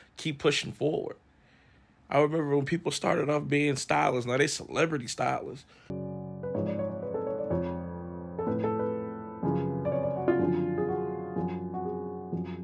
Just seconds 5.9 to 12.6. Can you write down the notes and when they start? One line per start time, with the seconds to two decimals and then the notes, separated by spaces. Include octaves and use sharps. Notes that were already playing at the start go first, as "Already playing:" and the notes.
Already playing: F#2 C#3 F#3 D5
6.43 B4
6.54 G#2 F3 C#5
6.66 D5
6.79 C#5
6.90 C#5
7.02 B4
7.14 A4
7.27 C#5
7.38 D5
7.50 F2 F3 C#5
8.39 A4
8.47 A2 F3 B4
8.64 A4
8.79 B4
9.43 F#2 C#3 F3
9.85 D5
9.92 C#5
10.03 D5
10.16 F#4
10.28 F4
10.39 F#2 D3 F3
10.78 G#4
10.88 F#4
11.36 F#2 F3
11.74 F#4
11.85 G#4
12.32 F#2 F3